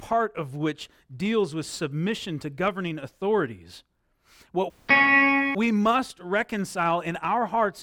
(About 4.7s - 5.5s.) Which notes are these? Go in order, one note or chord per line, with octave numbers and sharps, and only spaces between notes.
C#4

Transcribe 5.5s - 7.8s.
we must reconcile in our hearts